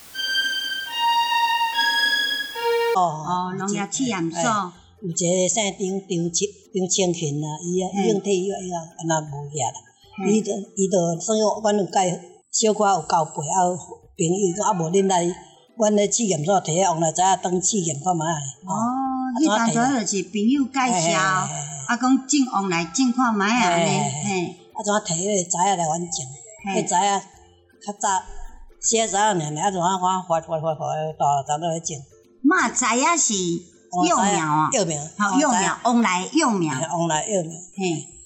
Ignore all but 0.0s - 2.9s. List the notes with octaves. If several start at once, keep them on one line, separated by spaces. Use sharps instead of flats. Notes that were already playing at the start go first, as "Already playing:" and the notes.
G6
A#5
G#6
A#4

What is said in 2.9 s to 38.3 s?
哦，农业试验所。有一个姓张张清张清群啦，伊啊已经退休，伊啊安那无遐啦。伊就伊就算我阮有介小可有交陪啊朋友，啊无恁来。阮咧试验所摕往来，知影当试验看觅。哦，你当初就是朋友介绍，啊讲种往来种看觅啊，嘿，啊怎啊摕迄个知影来阮种，迄知影较早写知影尔尔，啊怎啊我发发发发大早都来种。嘛知影是幼苗啊，幼苗，好幼苗，往来幼苗，往来幼苗，嘿，